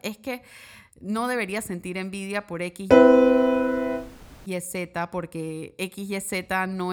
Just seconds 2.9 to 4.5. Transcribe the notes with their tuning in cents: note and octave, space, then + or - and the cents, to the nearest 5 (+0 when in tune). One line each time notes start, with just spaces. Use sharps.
C4 -20 E4 +0 B4 +0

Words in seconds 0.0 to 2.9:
es que no deberías sentir envidia por X,